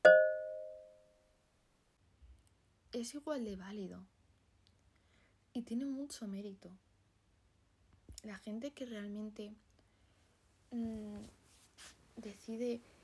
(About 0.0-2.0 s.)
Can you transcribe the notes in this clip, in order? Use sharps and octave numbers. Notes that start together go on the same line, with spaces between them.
C5 D#5